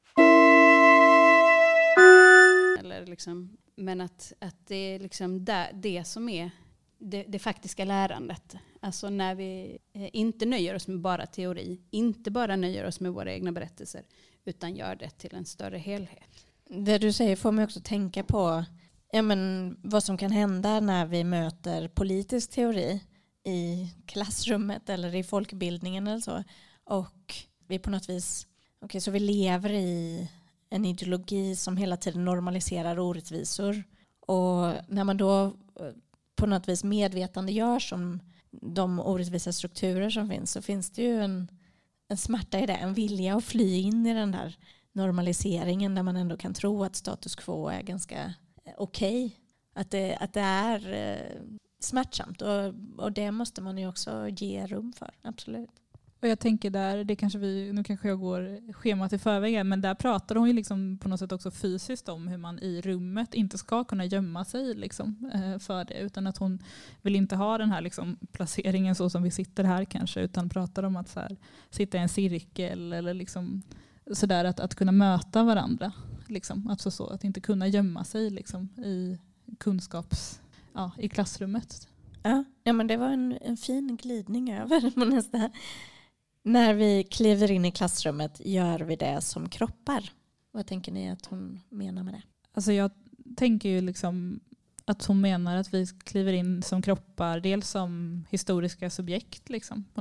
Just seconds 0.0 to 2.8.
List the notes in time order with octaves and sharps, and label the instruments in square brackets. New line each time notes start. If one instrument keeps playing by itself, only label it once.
[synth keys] C#4 E4 A#4 [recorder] E5 [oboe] C6
[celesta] F#4 [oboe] F#5 [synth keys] D#6 [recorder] A6